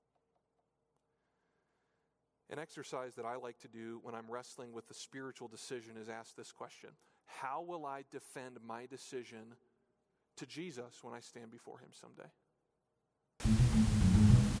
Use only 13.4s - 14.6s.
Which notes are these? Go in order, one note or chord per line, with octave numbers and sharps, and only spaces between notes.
A2
B2
A2
G#2
F#2
G#2
B2